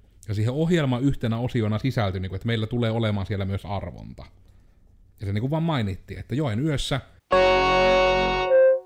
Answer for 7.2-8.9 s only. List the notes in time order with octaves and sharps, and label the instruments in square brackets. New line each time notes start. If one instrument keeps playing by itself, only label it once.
[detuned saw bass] F#1 [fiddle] F#4 A#5 [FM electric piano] C#5
[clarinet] C5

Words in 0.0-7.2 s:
Ja siihen ohjelman yhtenä osiona sisältyi, niin kuin, että meillä tulee olemaan siellä myös arvonta. Ja se niin kuin vaan mainittiin, että joen yössä